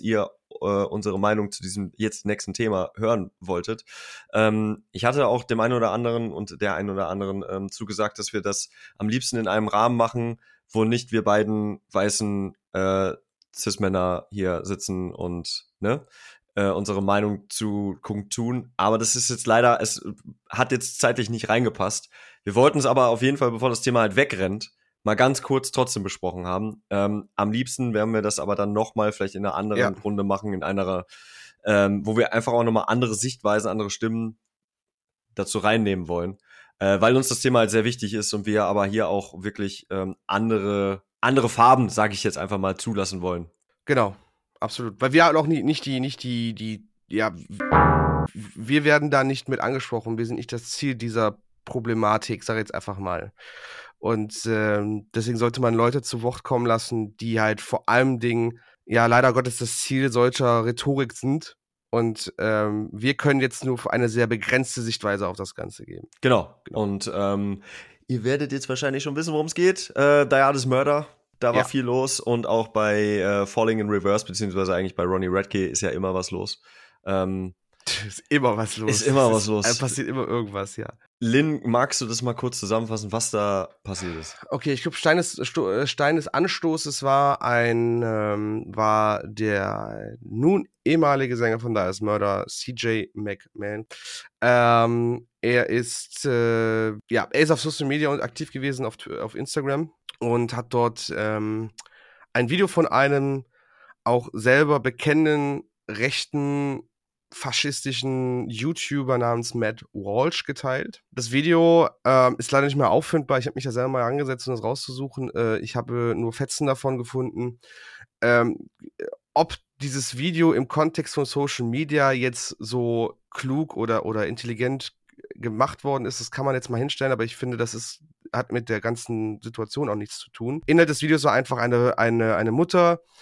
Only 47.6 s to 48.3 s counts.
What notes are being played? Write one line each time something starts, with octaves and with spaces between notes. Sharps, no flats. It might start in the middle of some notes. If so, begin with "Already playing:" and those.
Already playing: C4 D4
D#2 C#3 E3 G3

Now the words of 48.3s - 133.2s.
wir werden da nicht mit angesprochen. Wir sind nicht das Ziel dieser Problematik, sag ich jetzt einfach mal. Und ähm, deswegen sollte man Leute zu Wort kommen lassen, die halt vor allem Dingen, ja, leider Gottes das Ziel solcher Rhetorik sind. Und ähm, wir können jetzt nur eine sehr begrenzte Sichtweise auf das Ganze geben. Genau. genau. Und ähm, ihr werdet jetzt wahrscheinlich schon wissen, worum es geht. Äh, Diades Murder da war ja. viel los und auch bei äh, Falling in Reverse, beziehungsweise eigentlich bei Ronnie Redkey ist ja immer was los. Ähm, ist immer was los. Ist immer was los. Es passiert immer irgendwas, ja. Lynn, magst du das mal kurz zusammenfassen, was da passiert ist? Okay, ich glaube, Stein, des, äh, Stein des Anstoßes war ein, ähm, war der nun ehemalige Sänger von Da ist Murder, CJ McMahon. Ähm, er ist, äh, ja, er ist auf Social Media aktiv gewesen, auf, auf Instagram und hat dort ähm, ein Video von einem auch selber bekennenden rechten faschistischen YouTuber namens Matt Walsh geteilt. Das Video ähm, ist leider nicht mehr auffindbar. Ich habe mich ja selber mal angesetzt, um das rauszusuchen. Äh, ich habe nur Fetzen davon gefunden. Ähm, ob dieses Video im Kontext von Social Media jetzt so klug oder, oder intelligent gemacht worden ist, das kann man jetzt mal hinstellen, aber ich finde, das ist, hat mit der ganzen Situation auch nichts zu tun. Inhalt des Videos war einfach eine, eine, eine Mutter,